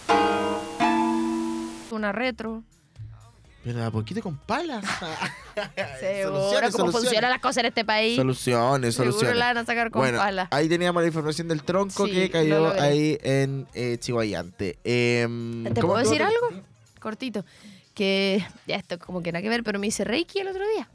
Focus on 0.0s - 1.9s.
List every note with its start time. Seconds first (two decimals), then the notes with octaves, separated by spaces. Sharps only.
0.09 G2 G#3 D#4 E4 A#4 G#5
0.80 A#3 E4 A5